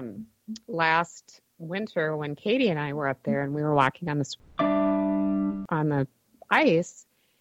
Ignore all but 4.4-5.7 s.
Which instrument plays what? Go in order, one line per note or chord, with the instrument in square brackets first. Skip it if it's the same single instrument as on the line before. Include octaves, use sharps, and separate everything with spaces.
[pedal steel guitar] G3 D4 D5 E5 D6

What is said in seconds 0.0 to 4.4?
um, last winter when Katie and I were up there and we were walking on the